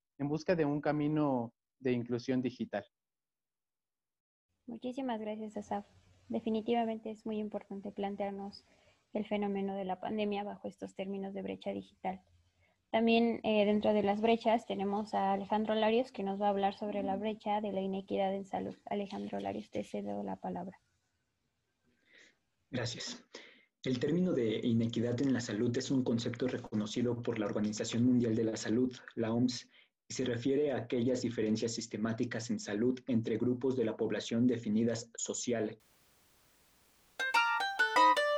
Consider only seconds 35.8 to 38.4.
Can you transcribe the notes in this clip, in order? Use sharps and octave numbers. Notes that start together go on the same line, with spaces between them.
C5
A5 A#5 D6 F6
G5
A4 F#6
D#4 C5 D#5 B5
D5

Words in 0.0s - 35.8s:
en busca de un camino de inclusión digital. Muchísimas gracias, Asaf. Definitivamente es muy importante plantearnos el fenómeno de la pandemia bajo estos términos de brecha digital. También eh, dentro de las brechas tenemos a Alejandro Larios que nos va a hablar sobre la brecha de la inequidad en salud. Alejandro Larios, te cedo la palabra. Gracias. El término de inequidad en la salud es un concepto reconocido por la Organización Mundial de la Salud, la OMS, se refiere a aquellas diferencias sistemáticas en salud entre grupos de la población definidas social,